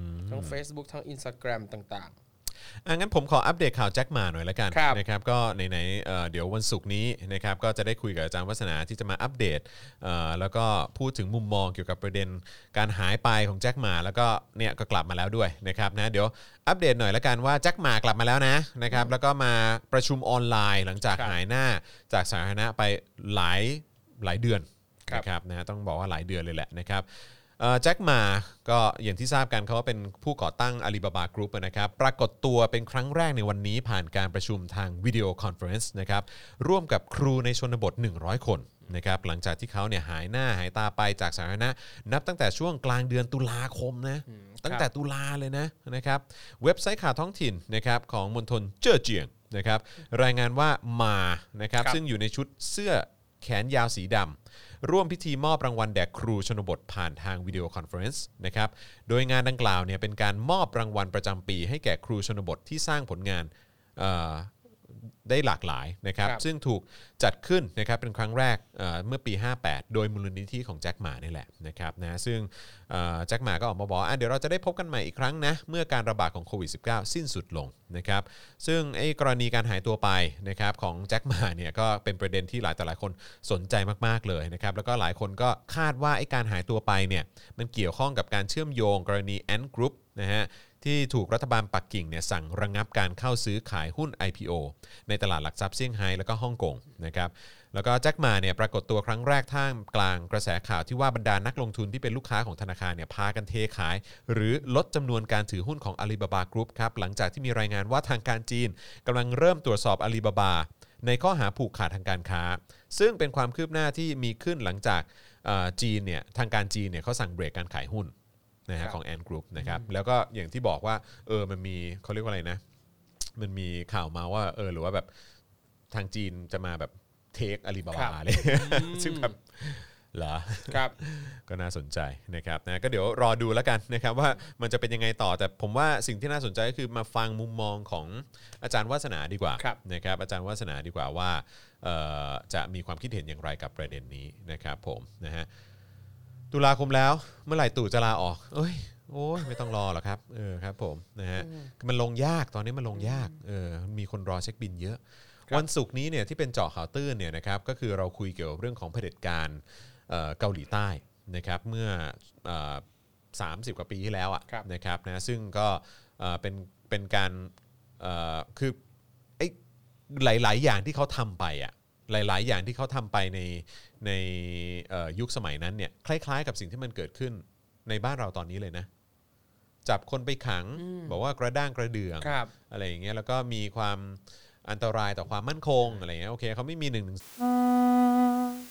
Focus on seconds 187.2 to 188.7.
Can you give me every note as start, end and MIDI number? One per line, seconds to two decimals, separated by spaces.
187.40 188.65 59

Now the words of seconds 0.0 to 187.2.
ทั้ง Facebook ทั้ง Instagram ต่าง อะงั้นผมขออัปเดตข่าวแจ็คหมาหน่อยละกันครับ นะครับก็ไหนๆเอ่อเดี๋ยววันศุกร์นี้นะครับก็จะได้คุยกับอาจารย์วัฒนาที่จะมาอัปเดตเอ่อแล้วก็พูดถึงมุมมองเกี่ยวกับประเด็นการหายไปของแจ็คหม่าแล้วก็เนี่ยก็กลับมาแล้วด้วยนะครับนะเดี๋ยวอัปเดตหน่อยละกันว่าแจ็คหม่ากลับมาแล้วนะนะครับแล้วก็มาประชุมออนไลน์หลังจากครับหายหน้าจากสาธารณะไปหลายหลายเดือนครับ นะครับนะต้องบอกว่าหลายเดือนเลยแหละนะครับเอ่อแจ็คหม่า ก็อย่างที่ทราบกันเขาว่าเป็นผู้ก่อตั้ง Alibaba Group นะครับปรากฏตัวเป็นครั้งแรกในวันนี้ผ่านการประชุมทางวิดีโอคอนเฟอเรนซ์นะครับ ร่วมกับครูในชนบท 100 คน นะครับหลังจากที่เขาเนี่ยหายหน้าหายตาไปจากสาธารณะนับตั้งแต่ช่วงกลางเดือนตุลาคมนะตั้งแต่ตุลาเลยนะนะครับเว็บไซต์ข่าวท้องถิ่นนะครับของมณฑลเจ้อเจียงนะครับรายงานว่าหม่านะครับครับซึ่งอยู่ในชุดเสื้อแขนยาวสีดำ ร่วมพิธีมอบรางวัลแด่ครูชนบทผ่านทางวิดีโอคอนเฟอเรนซ์นะครับโดยงานดังกล่าวเนี่ยเป็นการมอบรางวัลประจำปี ให้แก่ครูชนบทที่สร้างผลงานอได้หลากหลายนะครับครับ ซึ่งถูกจัดขึ้นนะครับเป็นครั้งแรกเอ่อเมื่อปี 58 โดยมูลนิธิของแจ็คหมานี่แหละนะครับนะซึ่ง เอ่อแจ็คหมาก็ออกมาบอกว่าอะเดี๋ยวเราจะได้พบกันใหม่อีกครั้งนะเมื่อการระบาดของโควิด -19 สิ้นสุดลงนะครับ ซึ่งไอ้กรณีการหายตัวไปนะครับของแจ็คหมาเนี่ยก็เป็นประเด็นที่หลายต่อหลายคนสนใจมากๆเลยนะครับแล้วก็หลายคนก็คาดว่าไอ้การหายตัวไปเนี่ยมันเกี่ยวข้องกับการเชื่อมโยงกรณีแอนกรุ๊ปนะฮะ ที่ถูกรัฐบาลปักกิ่งเนี่ยสั่งระงงับการเข้าซื้อขายหุ้น IPO ในตลาดหลักทรัพย์เซี่ยงไฮ้แล้วก็ฮ่องกงนะครับแล้วก็แจ็คมาเนี่ยปรากฏตัวครั้งแรกท่ามกลางกระแสข่าวที่ว่าบรรดานักลงทุนที่เป็นลูกค้าของธนาคารเนี่ยพากันเทขาย หรือลดจำนวนการถือหุ้นของ Alibaba Group ครับหลังจากที่มีรายงานว่าทางการจีน กำลังเริ่มตรวจสอบ Alibaba ในข้อหาผูกขาดทางการค้าซึ่งเป็นความคืบหน้าที่มีขึ้นหลังจากจีนเนี่ยทางการจีนเนี่ยเขาสั่งเบรกการขายหุ้นนะฮะครับของแอนกรุ๊ปนะครับแล้วก็อย่างที่บอกว่าเออมันมีเขาเรียกว่าอะไรนะมันมีข่าวมาว่าเออหรือว่าแบบทางจีนจะมาแบบเทคอาลีบาครับบาเลยซึ่งแบบเหรอๆครับก็น่าสนใจนะครับนะก็เดี๋ยวรอดูแล้วกันนะครับว่ามันจะเป็นยังไงต่อแต่ผมว่าสิ่งที่น่าสนใจก็คือมาฟังมุมมองของอาจารย์วาสนาดีกว่าครับนะครับอาจารย์วาสนาดีกว่าว่าเอ่อจะมีความคิดเห็นอย่างไรกับประเด็นนี้นะครับผมนะฮะตุลาคมแล้วเมื่อไหร่ตู่จะลาออกเอ้ยโอ้ยไม่ต้องรอหรอกครับเออครับผมนะฮะคือมันลงยากตอนนี้มันลงยากเออมีคนรอเช็คบินเยอะวันศุกร์นี้เนี่ยที่เป็นเจาะข่าวตื้นเนี่ยนะครับก็คือเราคุยเกี่ยวกับเรื่องของเผด็จการเอ่อเกาหลีใต้นะครับเมื่อเอ่อ 30 กว่าปีที่แล้วอะครับนะครับนะซึ่งก็ เอ่อเป็นเป็นการเอ่อคือไอ้หลาย ๆ อย่างที่เขาทำไปอะหลาย ๆ อย่างที่เขาทำไปในในเอ่อยุคสมัยนั้นเนี่ยคล้าย ๆ กับสิ่งที่มันเกิดขึ้นในบ้านเราตอนนี้เลยนะจับคนไปขังบอกว่ากระด้างกระเดื่องครับอะไรอย่างเงี้ยแล้วก็มีความ อันตรายต่อความมั่นคงอะไรเงี้ยโอเคเขาไม่มี1นึ